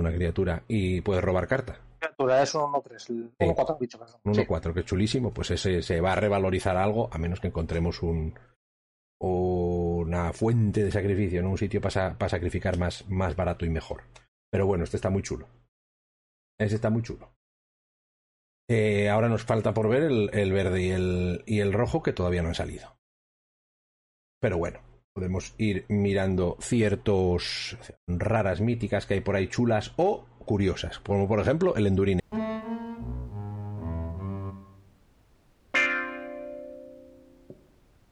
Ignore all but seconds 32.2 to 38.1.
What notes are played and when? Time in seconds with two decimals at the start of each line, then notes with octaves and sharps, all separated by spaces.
32.32 A3
32.67 A#3
33.02 B1
33.32 G#2
33.78 E2
34.17 G2
35.74 C4 D4 F4 D5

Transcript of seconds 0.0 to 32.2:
una criatura y puedes robar carta es un 1-3, 1-4 bicho. Un 1-4, que es chulísimo, pues ese se va a revalorizar algo, a menos que encontremos un una fuente de sacrificio, en un sitio para, sacrificar más, más barato y mejor. Pero bueno, este está muy chulo. Este está muy chulo. Eh, ahora nos falta por ver el, el verde y el, y el rojo que todavía no han salido. Pero bueno, podemos ir mirando ciertos raras míticas que hay por ahí chulas o curiosas, como por ejemplo el Enduring